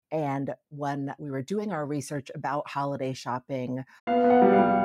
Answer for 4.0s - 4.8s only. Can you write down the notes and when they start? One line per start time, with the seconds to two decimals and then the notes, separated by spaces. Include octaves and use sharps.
4.07 B3 F5
4.24 B3
4.30 F#5
4.42 G3
4.53 F5
4.59 G3